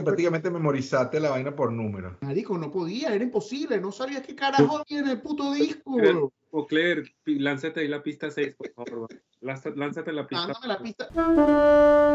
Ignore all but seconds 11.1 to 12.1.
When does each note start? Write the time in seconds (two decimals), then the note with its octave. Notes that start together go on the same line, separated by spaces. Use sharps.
11.17 E4
11.37 D4
11.47 D4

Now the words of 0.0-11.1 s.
prácticamente memorizaste la vaina por número. Marico, no podía, era imposible, no sabía qué carajo había en el puto disco. O Claire, lánzate ahí la pista 6, por favor. Lánzate la pista. Lánzate la pista.